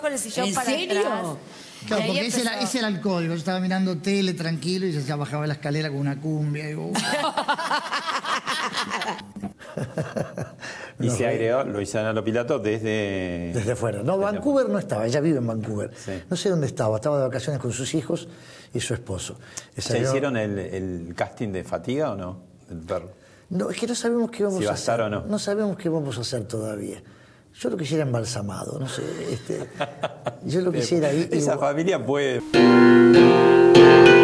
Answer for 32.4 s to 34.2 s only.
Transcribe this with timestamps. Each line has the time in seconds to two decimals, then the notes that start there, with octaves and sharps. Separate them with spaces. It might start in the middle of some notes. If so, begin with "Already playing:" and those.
Already playing: D#4
32.54 B2 G3 A#3 F4
33.14 C3 F3 A#3
33.75 C3 F3 A#3 A4
34.06 B4